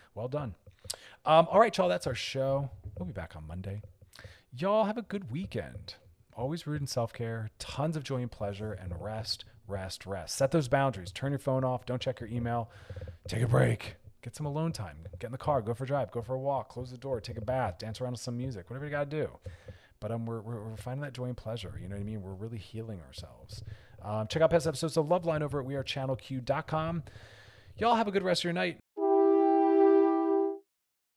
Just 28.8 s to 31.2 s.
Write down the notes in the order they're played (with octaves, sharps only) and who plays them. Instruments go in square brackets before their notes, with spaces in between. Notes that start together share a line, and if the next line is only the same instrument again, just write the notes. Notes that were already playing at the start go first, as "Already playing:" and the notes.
[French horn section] E4 G4